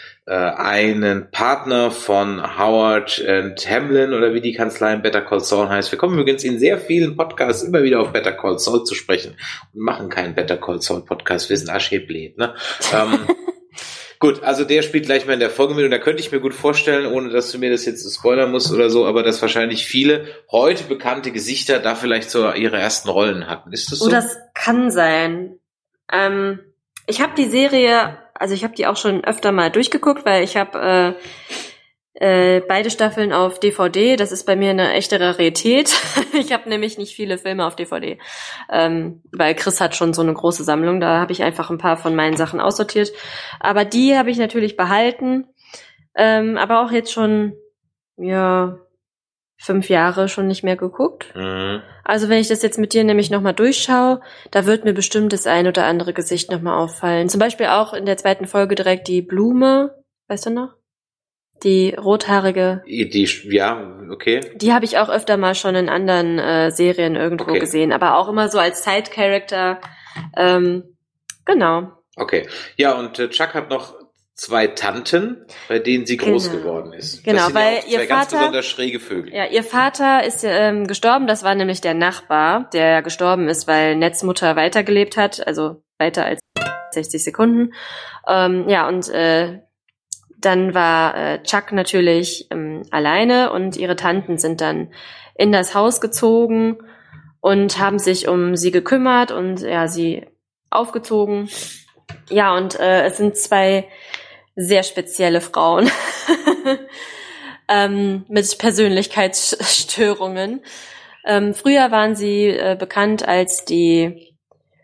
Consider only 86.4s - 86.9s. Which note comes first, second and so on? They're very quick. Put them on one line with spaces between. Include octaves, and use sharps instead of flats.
E5 F5 C5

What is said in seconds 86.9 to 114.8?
60 Sekunden. Ähm, ja, und äh, dann war äh, Chuck natürlich ähm, alleine und ihre Tanten sind dann in das Haus gezogen und haben sich um sie gekümmert und ja, sie aufgezogen. Ja, und äh, es sind zwei sehr spezielle Frauen ähm, mit Persönlichkeitsstörungen. Ähm, früher waren sie äh, bekannt als die